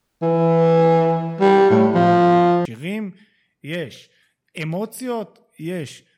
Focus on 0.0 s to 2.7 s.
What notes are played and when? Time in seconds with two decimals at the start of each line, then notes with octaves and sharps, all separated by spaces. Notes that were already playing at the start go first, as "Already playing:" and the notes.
0.22 E3
1.40 G3
1.70 A2
1.94 F3